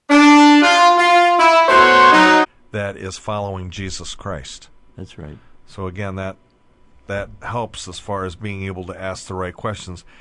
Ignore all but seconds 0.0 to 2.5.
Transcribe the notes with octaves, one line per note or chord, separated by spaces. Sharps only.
D4
F4
F4
E4
A3 B3 F#4 C5 C#5 C6
F#3 D#4